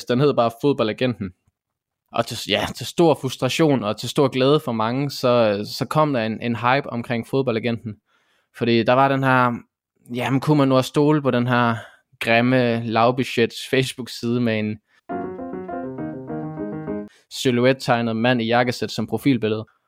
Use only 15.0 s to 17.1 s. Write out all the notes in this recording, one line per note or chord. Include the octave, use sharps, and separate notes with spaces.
F#3 A#3 C#4 F4
F#3
C4 F4
F#3
C4 F4
C3
D#3 A#3 D#4
C3
D#3 A#3 D#4
D#3
G#3 D#4
D#3
G#3 D#4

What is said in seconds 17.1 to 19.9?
silhouette-tegnet mand i jakkesæt som profilbillede.